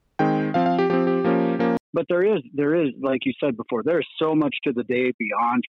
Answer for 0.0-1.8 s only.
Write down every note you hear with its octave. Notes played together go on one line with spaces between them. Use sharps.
D#3 G#3 C4 G5
F3 C4 F5
F5
G4
F3 C4 G4
G4
F3 A#3 C#4
F3 A#3 C#4